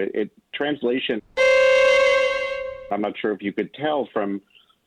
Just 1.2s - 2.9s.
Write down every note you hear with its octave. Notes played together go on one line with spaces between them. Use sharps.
C5 C#5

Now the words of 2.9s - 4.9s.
I'm not sure if you could tell from